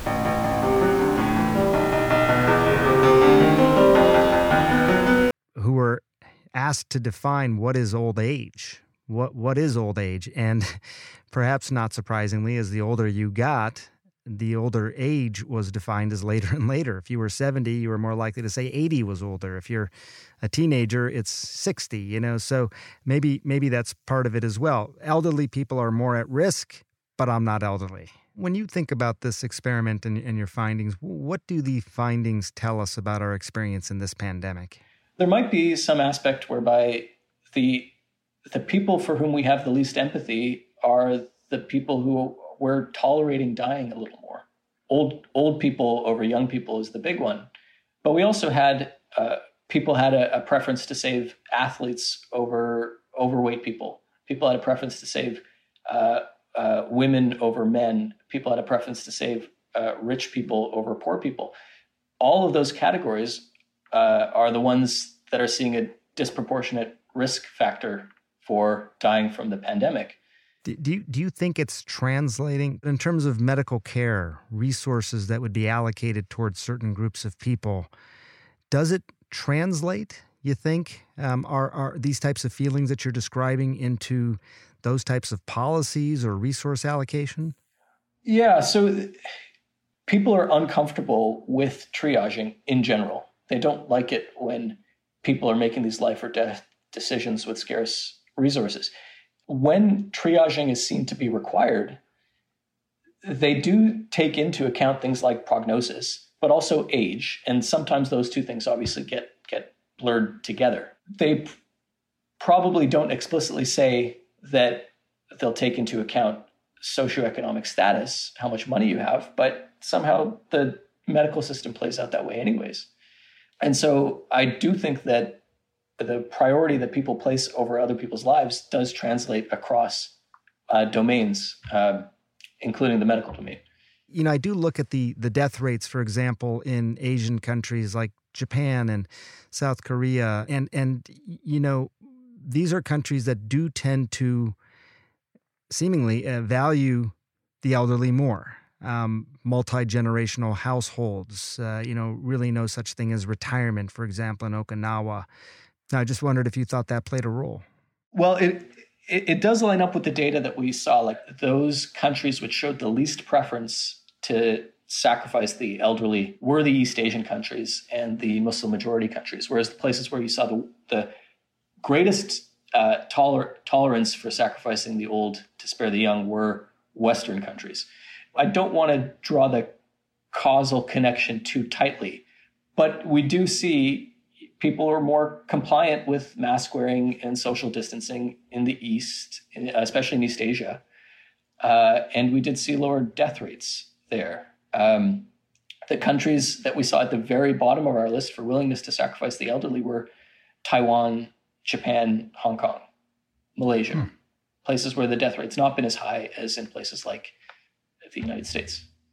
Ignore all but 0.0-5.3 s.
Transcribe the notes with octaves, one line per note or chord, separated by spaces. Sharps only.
A1
A1
A1
C3
F#3
D2
A2
E3
G3
B1
B1
B1
B2
E2
F#1
C3
C3
D2
D#3
C4
G3
F2
F2
F2
D#2
B3
F#3
B3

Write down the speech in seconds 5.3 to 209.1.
who were asked to define what is old age what what is old age? And perhaps not surprisingly as the older you got the older age was defined as later and later. If you were 70 you were more likely to say 80 was older. If you're a teenager it's 60 you know? So maybe maybe that's part of it as well. Elderly people are more at risk but i'm not elderly. When you think about this experiment and, and your findings what do the findings tell us about our experience in this pandemic? There might be some aspect whereby the the people for whom we have the least empathy are the people who we're tolerating dying a little more. Old old people over young people is the big one, but we also had uh, people had a, a, preference to save athletes over overweight people. People had a preference to save uh, uh, women over men. People had a preference to save uh, rich people over poor people. All of those categories uh, are the ones that are seeing a disproportionate risk factor for dying from the pandemic. Do, do, you, do you think it's translating in terms of medical care, resources that would be allocated towards certain groups of people? Does it translate, you think? Um, are, are these types of feelings that you're describing into those types of policies or resource allocation? Yeah, so people are uncomfortable with triaging in general. They don't like it when people are making these life or death decisions with scarce resources. When triaging is seen to be required, they do take into account things like prognosis, but also age, and sometimes those two things obviously get get blurred together. They probably don't explicitly say that they'll take into account socioeconomic status, how much money you have, but somehow the medical system plays out that way anyways. And so I do think that the priority that people place over other people's lives does translate across uh, domains, uh, including the medical domain. You know, I do look at the the death rates, for example, in Asian countries like Japan and South Korea, and and you know, these are countries that do tend to seemingly uh, value the elderly more. Um, Multi generational households, uh, you know, really no such thing as retirement, for example, in Okinawa. I just wondered if you thought that played a role. Well, it, it, it does line up with the data that we saw. Like those countries which showed the least preference to sacrifice the elderly were the East Asian countries and the Muslim majority countries, whereas the places where you saw the, the greatest uh, toler- tolerance for sacrificing the old to spare the young were Western countries. I don't want to draw the causal connection too tightly, but we do see people are more compliant with mask wearing and social distancing in the East, especially in East Asia. Uh, and we did see lower death rates there. Um, the countries that we saw at the very bottom of our list for willingness to sacrifice the elderly were Taiwan, Japan, Hong Kong, Malaysia, hmm. places where the death rate's not been as high as in places like the United States.